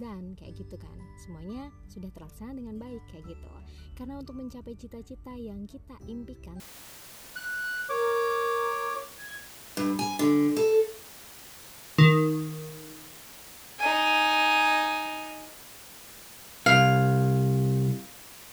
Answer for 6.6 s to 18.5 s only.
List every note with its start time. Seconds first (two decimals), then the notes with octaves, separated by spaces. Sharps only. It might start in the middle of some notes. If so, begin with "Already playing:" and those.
7.36 F#6
7.89 A#4 C#5 D6
9.18 G#6
9.77 G2
9.99 G#5
10.19 D3
10.57 A4
11.98 D#3
13.79 D#4 G#5
16.66 C2 F5